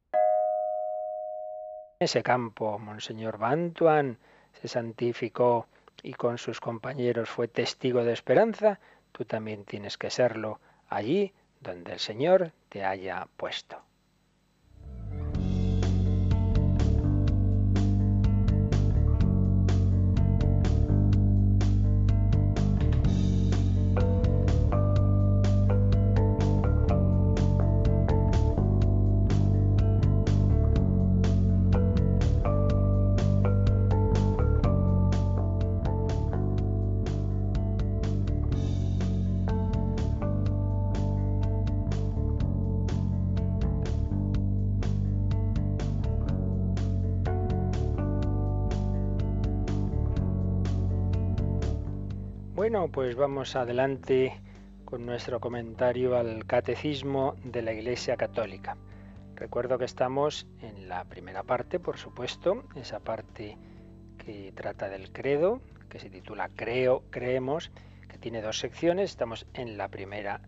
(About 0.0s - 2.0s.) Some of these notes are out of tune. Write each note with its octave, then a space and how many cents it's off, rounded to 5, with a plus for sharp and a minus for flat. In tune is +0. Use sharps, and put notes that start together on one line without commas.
D#5 +0 F#5 -35